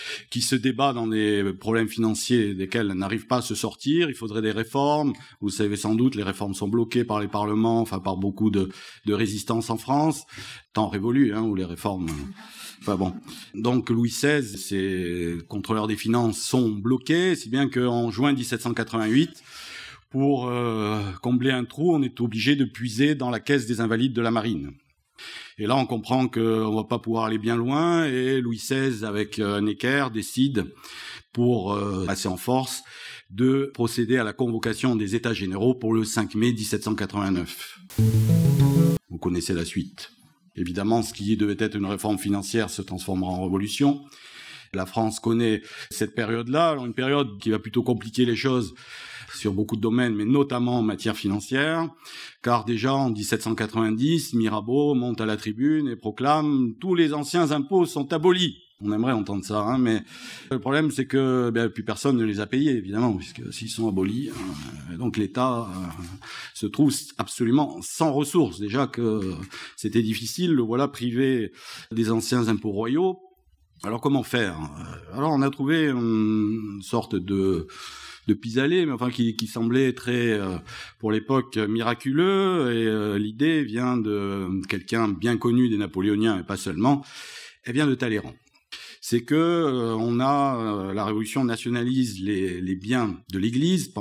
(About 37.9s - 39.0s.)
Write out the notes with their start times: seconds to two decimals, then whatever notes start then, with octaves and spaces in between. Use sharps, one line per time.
37.98 A2
38.14 A2
38.29 E3
38.45 C#3
38.60 C#3
38.76 E3